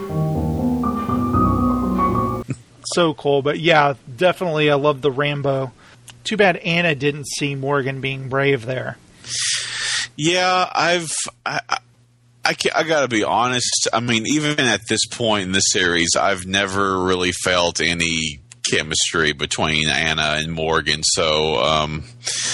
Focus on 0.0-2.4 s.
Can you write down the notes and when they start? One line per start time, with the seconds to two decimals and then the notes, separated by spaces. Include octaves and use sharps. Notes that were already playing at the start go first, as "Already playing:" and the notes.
Already playing: G3 C#6
0.09 D#3
0.35 D#2
0.59 B3
0.83 G#3 D6
1.08 B2 D6
1.33 B1 D#6
1.45 C#6
1.58 B3
1.70 C6
1.82 F#3 C6
1.98 C#6
2.08 A#2
2.15 D6